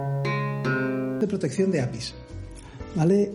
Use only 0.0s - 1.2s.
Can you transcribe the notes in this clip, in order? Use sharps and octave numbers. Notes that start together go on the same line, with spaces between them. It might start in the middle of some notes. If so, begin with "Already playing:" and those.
Already playing: C#3
G#3
C3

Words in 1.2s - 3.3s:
de protección de APIs, ¿vale?